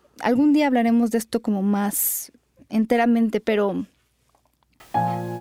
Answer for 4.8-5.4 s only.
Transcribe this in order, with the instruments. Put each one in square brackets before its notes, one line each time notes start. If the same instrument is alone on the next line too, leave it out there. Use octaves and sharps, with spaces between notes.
[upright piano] A#2 F3 G#5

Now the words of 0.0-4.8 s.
algún día hablaremos de esto como más enteramente, pero